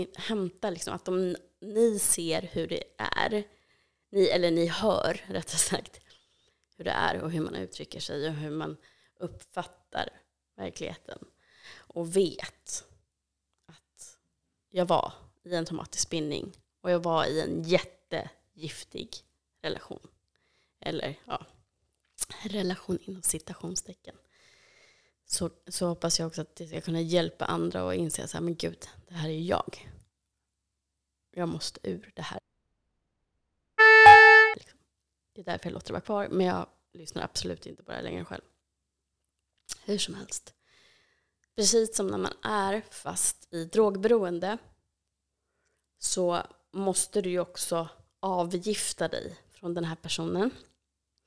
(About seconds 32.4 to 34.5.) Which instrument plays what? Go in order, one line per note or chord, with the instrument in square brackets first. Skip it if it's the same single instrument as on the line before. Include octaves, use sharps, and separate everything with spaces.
[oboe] A4
[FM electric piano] G#5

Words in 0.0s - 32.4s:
hämtar, liksom, att om ni ser hur det är, ni, eller ni hör rättare sagt, hur det är och hur man uttrycker sig och hur man uppfattar verkligheten och vet att jag var i en traumatisk bindning och jag var i en jättegiftig relation. Eller ja, relation inom citationstecken. Så, så hoppas jag också att det ska kunna hjälpa andra och inse så här, men gud, det här är jag. Jag måste ur det här.